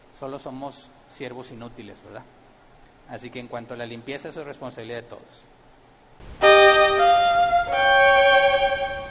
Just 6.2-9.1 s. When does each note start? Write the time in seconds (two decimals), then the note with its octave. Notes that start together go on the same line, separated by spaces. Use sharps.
6.42 G4 D#5
6.98 F5
7.69 C#5 G5